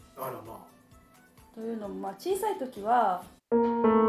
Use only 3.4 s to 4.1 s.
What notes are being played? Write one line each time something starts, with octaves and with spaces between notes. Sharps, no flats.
A#3
A3